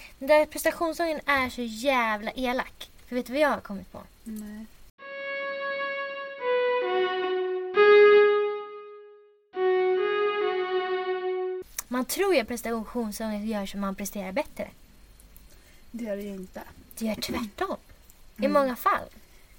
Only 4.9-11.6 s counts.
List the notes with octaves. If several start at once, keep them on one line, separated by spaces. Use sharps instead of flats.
C#5
B4
F#4
G#4
F#4
G#4
F#4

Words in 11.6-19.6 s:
Man tror ju att prestationsångest gör så man presterar bättre. Det gör det ju inte. Det gör tvärtom. I Mm. många fall.